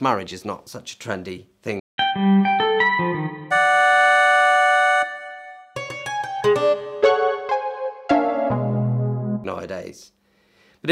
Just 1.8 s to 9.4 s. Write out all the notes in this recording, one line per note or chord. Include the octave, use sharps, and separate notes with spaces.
G5
G3
G5
A4
B5
F3
D#3
D5 F#5
C#5
C#5
G#5
G5
G#3
D4
G#4 A4 C#5 F#5 C#6 F#6
C5 G#5
A#3 C#4 D4 C#5 E5 F5
B2 G#3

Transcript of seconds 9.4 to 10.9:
nowadays. But